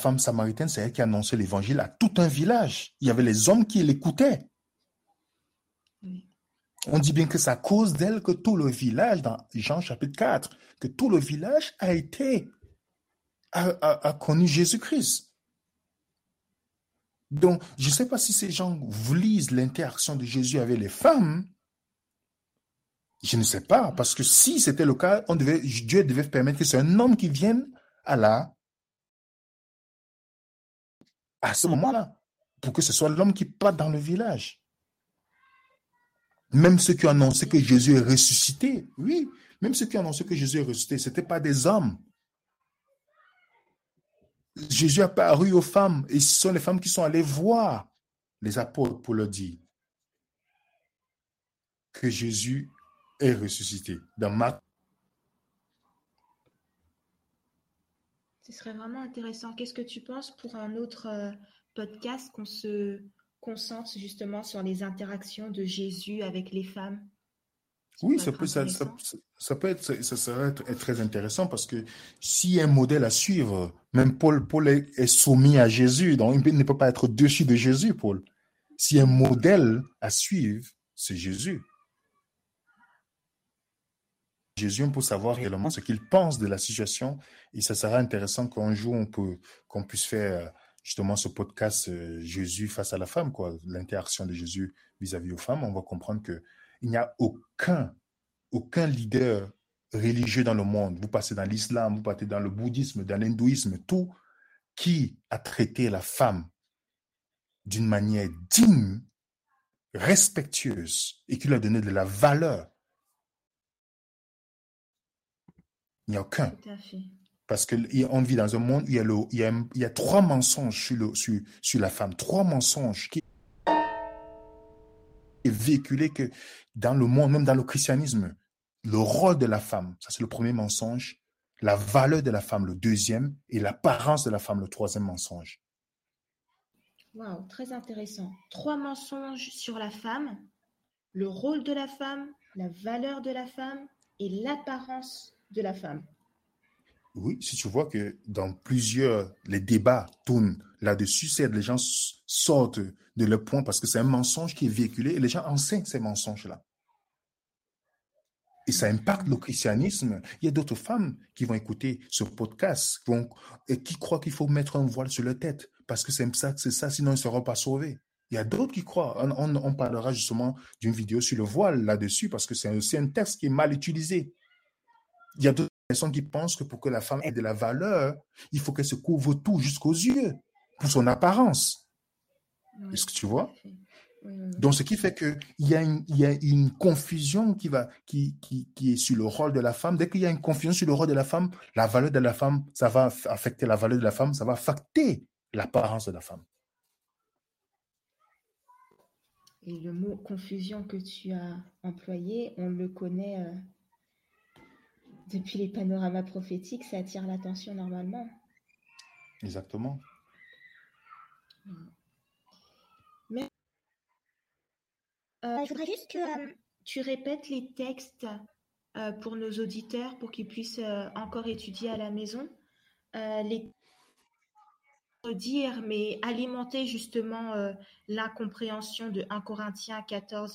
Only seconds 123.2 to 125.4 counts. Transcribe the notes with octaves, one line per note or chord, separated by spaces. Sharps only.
D#4 A4 C#5 E5 A5 A#5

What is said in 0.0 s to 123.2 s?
femme samaritaine, c'est elle qui a annoncé l'évangile à tout un village. Il y avait les hommes qui l'écoutaient. On dit bien que c'est à cause d'elle que tout le village, dans Jean chapitre 4, que tout le village a été, a connu Jésus-Christ. Donc, je ne sais pas si ces gens lisent l'interaction de Jésus avec les femmes. Je ne sais pas, parce que si c'était le cas, Dieu devait permettre que c'est un homme qui vienne à la, à ce moment-là. pour que ce soit l'homme qui parte dans le village. Même ceux qui ont annoncé que Jésus est ressuscité, oui, même ceux qui annoncé que Jésus est ressuscité, ce n'étaient pas des hommes. Jésus paru aux femmes et ce sont les femmes qui sont allées voir les apôtres pour leur dire que Jésus est ressuscité. Dans Marc. Ce serait vraiment intéressant. Qu'est-ce que tu penses pour un autre euh, podcast qu'on se concentre justement sur les interactions de Jésus avec les femmes? Oui, ça peut, ça, ça, peut être, ça serait très intéressant parce que s'il y a un modèle à suivre, même Paul, Paul est, soumis à Jésus, donc il ne peut pas être dessus de Jésus, Paul. S'il y a un modèle à suivre, c'est Jésus. Jésus, on peut savoir réellement ce qu'il pense de la situation et ça sera intéressant qu'un jour on peut, qu'on puisse faire justement ce podcast euh, Jésus face à la femme, quoi, l'interaction de Jésus vis-à-vis aux femmes. On va comprendre que il n'y a aucun, aucun leader religieux dans le monde, vous passez dans l'islam, vous passez dans le bouddhisme, dans l'hindouisme, tout, qui a traité la femme d'une manière digne, respectueuse et qui lui a donné de la valeur. Il n'y a aucun. Tout à fait. Parce qu'on vit dans un monde où il y a, le, il y a, il y a trois mensonges sur, le, sur, sur la femme, trois mensonges qui